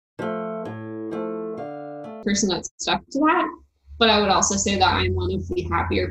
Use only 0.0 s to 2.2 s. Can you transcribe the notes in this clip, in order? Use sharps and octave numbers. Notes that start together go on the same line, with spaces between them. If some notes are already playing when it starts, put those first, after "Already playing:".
F3 A3
A2
F3 A3
D3 F5
A3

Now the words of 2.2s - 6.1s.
person that stuck to that. But I would also say that I'm one of the happier